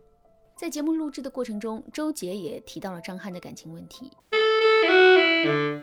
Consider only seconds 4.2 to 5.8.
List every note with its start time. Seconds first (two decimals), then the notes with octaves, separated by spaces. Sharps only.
4.32 A4
4.61 A4
4.83 E4
4.89 F#4
5.16 E4
5.45 D3